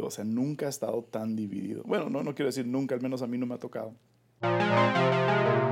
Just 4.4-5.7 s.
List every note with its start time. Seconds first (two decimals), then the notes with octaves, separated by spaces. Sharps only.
4.43 A#2 F3
4.60 G#3
4.69 A#2
4.77 C4
4.94 C3 F3
5.12 F3
5.28 G#3
5.45 A#2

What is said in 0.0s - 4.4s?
O sea, nunca ha estado tan dividido. Bueno, no, no quiero decir nunca, al menos a mí no me ha tocado